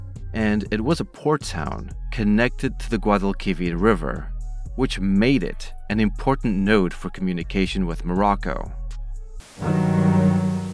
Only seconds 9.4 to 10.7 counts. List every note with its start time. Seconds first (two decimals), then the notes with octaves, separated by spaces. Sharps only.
9.59 G2 D#3 F#3